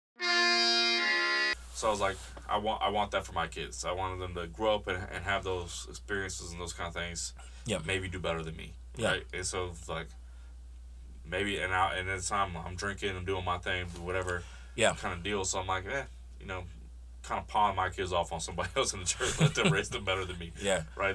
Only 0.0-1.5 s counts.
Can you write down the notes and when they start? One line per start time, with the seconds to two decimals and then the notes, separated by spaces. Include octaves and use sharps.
0.18 A#3 F4
0.96 G#3 C#4 F4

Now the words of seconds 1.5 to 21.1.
So I was like, I want I want that for my kids. I wanted them to grow up and, and have those experiences and those kind of things. Yeah. Maybe do better than me. Yeah. Right. And so like, maybe and I and at the time I'm drinking, I'm doing my thing, whatever. Yeah. Kind of deal. So I'm like, eh, you know, kind of pawn my kids off on somebody else in the church, let them raise them better than me yeah right?